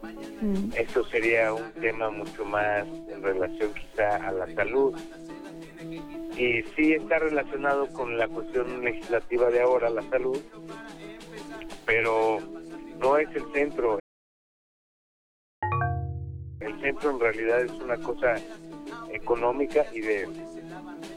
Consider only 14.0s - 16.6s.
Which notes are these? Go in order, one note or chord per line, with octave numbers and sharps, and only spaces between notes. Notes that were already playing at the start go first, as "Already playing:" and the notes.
G2
C3
E2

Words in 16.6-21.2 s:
El centro en realidad es una cosa económica y de